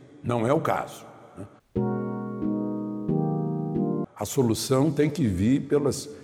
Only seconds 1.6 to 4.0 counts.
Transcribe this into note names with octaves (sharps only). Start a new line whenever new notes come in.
B2 G#3 C#4 F#4 A#4
G#3 B3 D#4
D#3 F#3 A#3 D#4 G4
G3 A#3 D4 F4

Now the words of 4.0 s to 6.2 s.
A solução tem que vir pelas